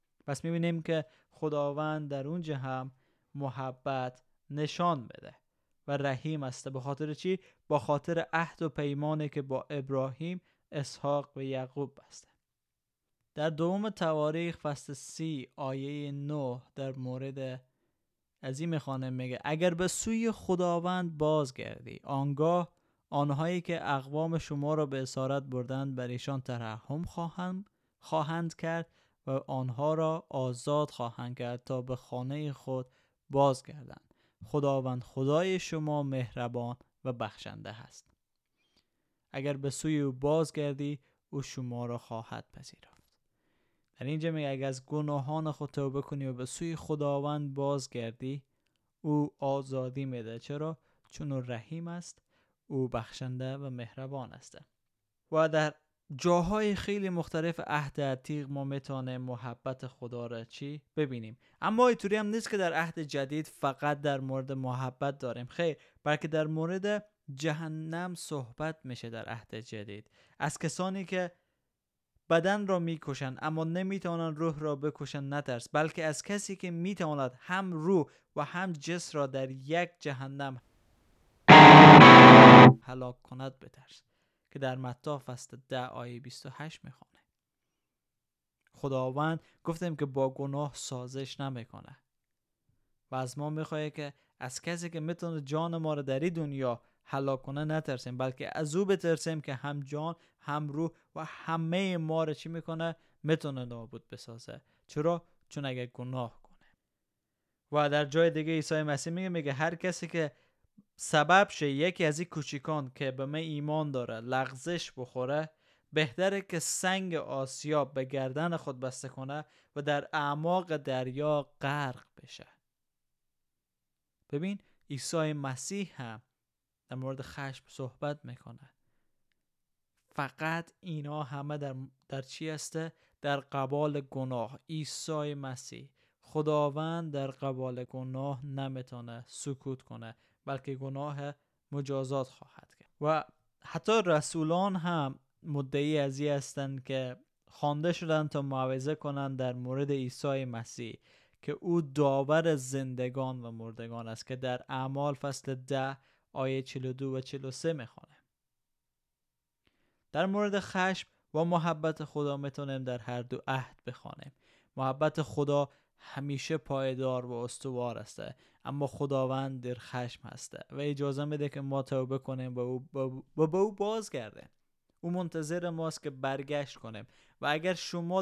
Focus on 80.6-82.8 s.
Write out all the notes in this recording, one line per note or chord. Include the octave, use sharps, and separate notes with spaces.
F#2 D3 D#3 G#4 A#5
A2 C3 B3 E4 C#5